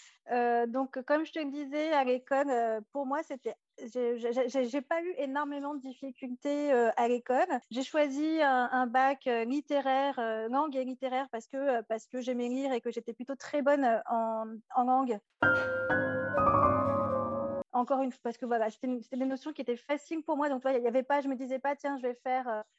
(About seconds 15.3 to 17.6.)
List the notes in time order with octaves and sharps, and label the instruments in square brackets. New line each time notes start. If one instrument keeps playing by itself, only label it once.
[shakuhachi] C5 [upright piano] F6 G6
[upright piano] F#6 G#6
[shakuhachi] D5
[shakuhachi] C#5 [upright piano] D#6
[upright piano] D6
C#6
[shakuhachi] D5 [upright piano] C6 D6
[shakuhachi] C#5
C5
C#5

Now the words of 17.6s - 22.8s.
Encore une fois, parce que voilà, c'était des notions qui étaient faciles pour moi. Donc, il y avait pas, je me disais pas, tiens, je vais faire